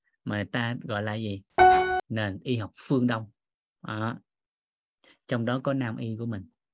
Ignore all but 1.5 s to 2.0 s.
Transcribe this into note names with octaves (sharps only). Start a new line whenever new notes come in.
F#4 F#5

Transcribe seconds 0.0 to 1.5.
mà ta gọi là gì?